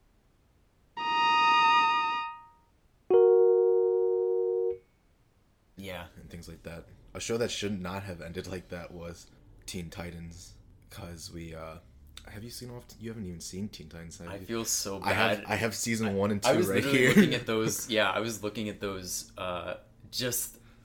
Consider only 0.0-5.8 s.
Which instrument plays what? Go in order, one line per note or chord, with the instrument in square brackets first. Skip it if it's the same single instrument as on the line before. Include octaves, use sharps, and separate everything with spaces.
[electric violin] A#5 D#6
[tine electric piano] F#4 A#4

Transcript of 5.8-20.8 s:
Yeah. And things like that. A show that should not have ended like that was Teen Titans cuz we uh have you seen all of, you haven't even seen Teen Titans I feel so I bad. have I have season 1 and 2 I was right here. looking at those. Yeah, I was looking at those uh, just